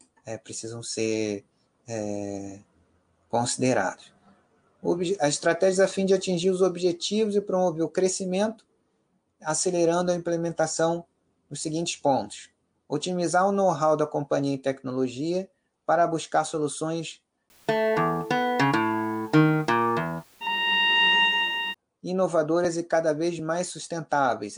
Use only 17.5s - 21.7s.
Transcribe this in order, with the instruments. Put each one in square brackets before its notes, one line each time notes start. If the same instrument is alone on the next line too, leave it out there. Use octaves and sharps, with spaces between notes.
[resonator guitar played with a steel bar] A3
E2
B3
C#3
A2
D#3
A#2
E2
[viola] A#5